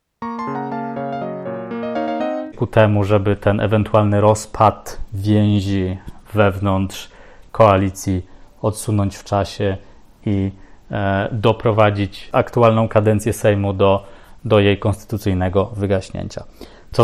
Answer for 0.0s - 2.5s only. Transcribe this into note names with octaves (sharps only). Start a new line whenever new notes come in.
A#3 A#5 C#6
A5 C6
C#3
F#5 A#5
A#3 F5 A5
C#3 C#5 F5
F5
F#3 D#5
A#2 C#5
A#3
D#5
D#4 C#5 F5
C#5 F5
C4 D#5 F#5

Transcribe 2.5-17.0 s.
ku temu, żeby ten ewentualny rozpad więzi wewnątrz koalicji odsunąć w czasie i e, doprowadzić aktualną kadencję Sejmu do, do jej konstytucyjnego wygaśnięcia. Co